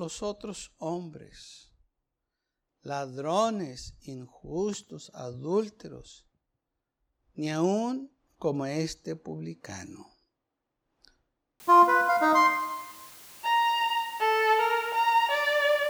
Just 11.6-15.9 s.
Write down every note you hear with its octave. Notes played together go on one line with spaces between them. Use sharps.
F4
B4
F5
D#4
C6
A#5
A4
A#4
A#5
D5